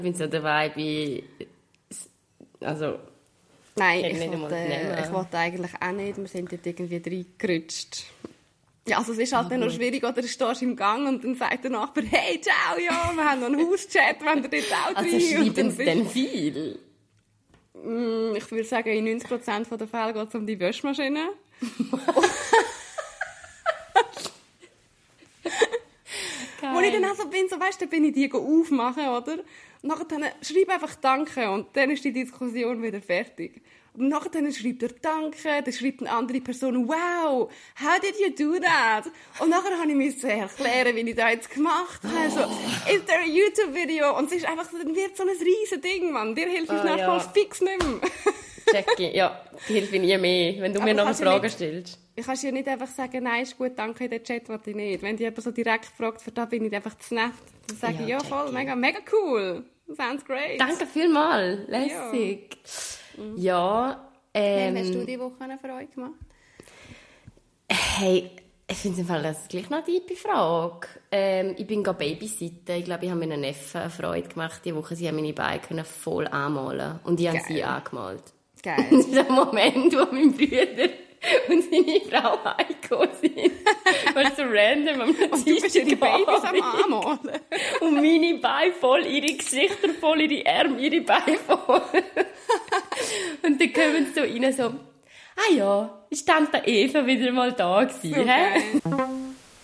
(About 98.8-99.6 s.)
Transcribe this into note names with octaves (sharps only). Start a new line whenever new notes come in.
E3
C#4
C4